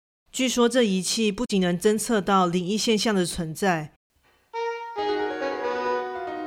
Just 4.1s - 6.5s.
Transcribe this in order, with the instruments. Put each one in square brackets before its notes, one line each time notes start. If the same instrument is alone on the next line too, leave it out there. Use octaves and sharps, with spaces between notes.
[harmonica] A#4
[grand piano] D#4 [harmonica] G#4
[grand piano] F#4
A#4
C#5
[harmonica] C#4 [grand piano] B4
[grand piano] G#4
[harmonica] B3 [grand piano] F#4
[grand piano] F#4
F#4
F4
D#4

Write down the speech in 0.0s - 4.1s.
据说这仪器不仅能侦测到灵异现象的存在，